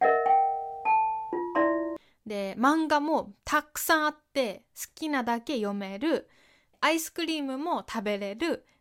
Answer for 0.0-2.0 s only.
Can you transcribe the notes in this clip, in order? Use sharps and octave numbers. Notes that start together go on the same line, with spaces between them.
A#4 D#5 E5 F#5
G5
A5
F4
E4 D5 E5 A#5 C6